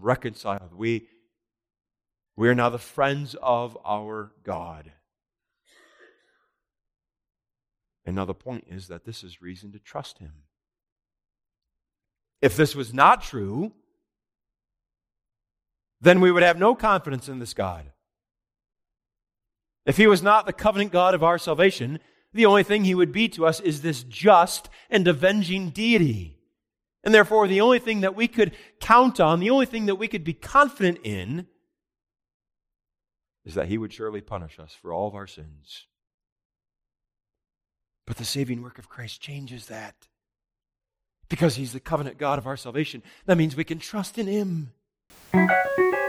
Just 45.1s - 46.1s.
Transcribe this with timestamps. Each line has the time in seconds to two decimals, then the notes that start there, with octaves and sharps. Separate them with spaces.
45.34 F#3 E4
45.49 C#5 E5 F#5 F#6
45.65 C#5
45.78 F#4
45.92 G4 C5 C#5 G#5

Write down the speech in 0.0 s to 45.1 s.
reconciled. We we are now the friends of our God. And now the point is that this is reason to trust Him. If this was not true, then we would have no confidence in this God. If He was not the covenant God of our salvation, the only thing He would be to us is this just and avenging deity. And therefore, the only thing that we could count on, the only thing that we could be confident in, is that he would surely punish us for all of our sins. But the saving work of Christ changes that. Because He's the covenant God of our salvation. That means we can trust in Him.